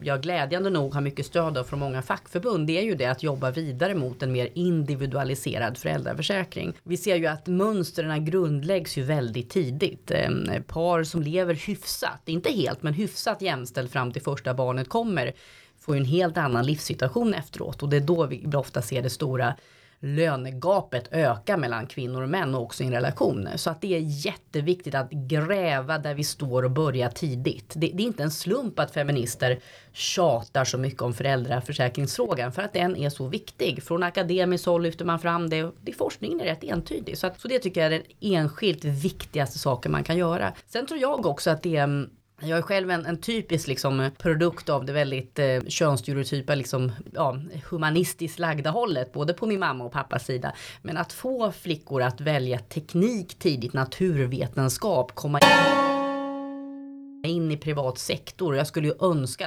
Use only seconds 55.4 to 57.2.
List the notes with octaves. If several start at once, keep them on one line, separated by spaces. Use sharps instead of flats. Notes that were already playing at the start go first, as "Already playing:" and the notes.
C#4 A5 A#5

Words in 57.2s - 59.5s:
in i privat sektor. Jag skulle ju önska